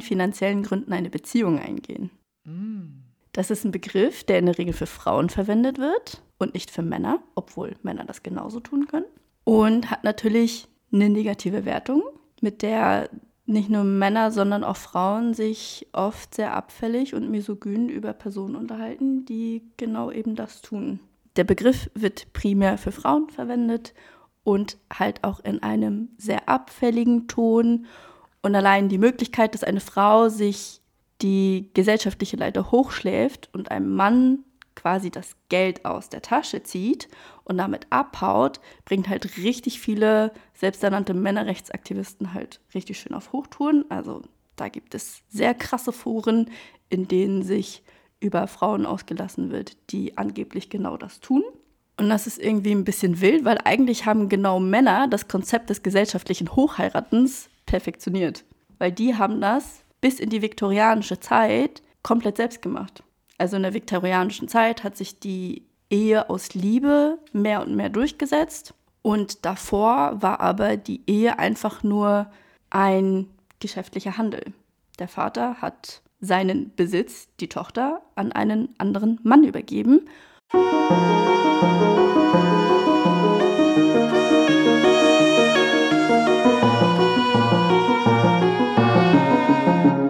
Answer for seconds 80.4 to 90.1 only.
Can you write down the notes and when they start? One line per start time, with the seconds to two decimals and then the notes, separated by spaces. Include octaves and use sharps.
80.54 F#4 A#4
80.72 D#4
80.90 F3
81.08 G#3
81.27 F#4
81.44 D#4
81.62 F3
81.80 G#3
81.97 F#4 B4
82.15 D#4
82.33 F3
82.51 G#3
82.69 F#4
82.87 D#4
83.05 F3
83.23 G#3
83.40 F#4 D#5
83.58 D#4
83.76 D#3
83.94 A#3
84.12 F#4 D#5
84.30 D#4
84.48 D#3 C#5
84.66 A#3
84.83 F#4 D#5
85.02 D#4
85.19 D#3
85.37 A#3
85.55 F#4 C#5
85.73 D#4
85.91 D#3 F5
86.09 A#3
86.27 F#4 D#5
86.45 B3
86.62 A#2 B4
86.81 F3
86.98 F#4 B4
87.16 B3
87.34 A#2
87.52 F3
87.70 F#4 A#4
87.88 B3
88.06 A#2
88.23 F3
88.41 F#4 G#4
88.59 B3
88.77 A#2 F#4
88.95 F3
89.13 C#3 D#4
89.31 B3
89.49 C#3
89.67 F3
89.84 C#3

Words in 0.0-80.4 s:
finanziellen Gründen eine Beziehung eingehen. Mm. Das ist ein Begriff, der in der Regel für Frauen verwendet wird und nicht für Männer, obwohl Männer das genauso tun können. Und hat natürlich eine negative Wertung, mit der nicht nur Männer, sondern auch Frauen sich oft sehr abfällig und misogyn über Personen unterhalten, die genau eben das tun. Der Begriff wird primär für Frauen verwendet und halt auch in einem sehr abfälligen Ton. Und allein die Möglichkeit, dass eine Frau sich die gesellschaftliche Leiter hochschläft und einem Mann quasi das Geld aus der Tasche zieht und damit abhaut, bringt halt richtig viele selbsternannte Männerrechtsaktivisten halt richtig schön auf Hochtouren. Also da gibt es sehr krasse Foren, in denen sich über Frauen ausgelassen wird, die angeblich genau das tun. Und das ist irgendwie ein bisschen wild, weil eigentlich haben genau Männer das Konzept des gesellschaftlichen Hochheiratens perfektioniert. Weil die haben das bis in die viktorianische Zeit komplett selbst gemacht. Also in der viktorianischen Zeit hat sich die Ehe aus Liebe mehr und mehr durchgesetzt. Und davor war aber die Ehe einfach nur ein geschäftlicher Handel. Der Vater hat seinen Besitz, die Tochter, an einen anderen Mann übergeben.